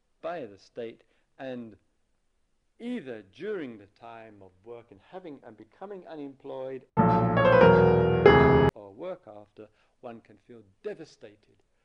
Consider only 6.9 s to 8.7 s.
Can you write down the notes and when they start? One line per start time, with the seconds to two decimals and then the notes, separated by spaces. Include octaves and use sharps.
6.97 B1 A#2 F3 A4
7.37 C#5
7.45 C5
7.52 B4
7.61 E2 B2 F#3 A#4
8.25 E1 D2 C3 E3 G#4